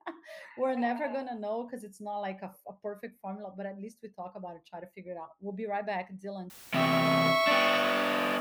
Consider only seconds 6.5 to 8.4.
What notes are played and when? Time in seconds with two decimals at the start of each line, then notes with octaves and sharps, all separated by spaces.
6.74 E2 C3 E5 C#6
7.47 B3 D4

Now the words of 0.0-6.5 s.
we're never going to know because it's not like a, a perfect formula, but at least we talk about it, try to figure it out. We'll be right back. Dillon,